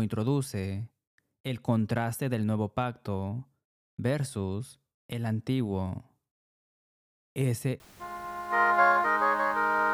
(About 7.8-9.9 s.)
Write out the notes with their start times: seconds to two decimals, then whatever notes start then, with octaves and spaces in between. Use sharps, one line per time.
8.00 G#3 F4
8.52 A#4 D#5
8.77 C#5 F5
9.04 G#3 D#4 A#4 D#5
9.21 G#4 C#5
9.38 G#4 C#5
9.56 A#4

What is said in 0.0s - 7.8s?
introduce el contraste del nuevo pacto versus el antiguo. Ese